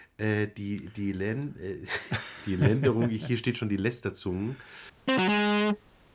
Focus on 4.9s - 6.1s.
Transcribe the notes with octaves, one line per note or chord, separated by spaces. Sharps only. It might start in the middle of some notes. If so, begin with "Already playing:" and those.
C4
F#3
G#3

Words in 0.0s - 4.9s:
äh, die, die, Len, äh, die Länderung, hier steht schon die Lästerzungen.